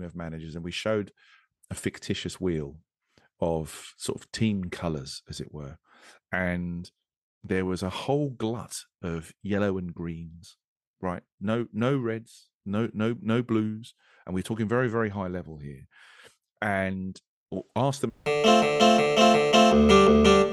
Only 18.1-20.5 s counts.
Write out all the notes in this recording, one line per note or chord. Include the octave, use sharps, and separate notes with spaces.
D3
A3 C4 F4
D3
A3 C4 F4
D3
A3 C4 F4
D3
A3 C4 F4
D2
D3 G3 D4
D2
D3 G3 D4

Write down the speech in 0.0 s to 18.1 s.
of managers and we showed a fictitious wheel of sort of team colors, as it were. And there was a whole glut of yellow and greens right? No, no reds, no, no, no blues, and we're talking very, very high level here. And ask them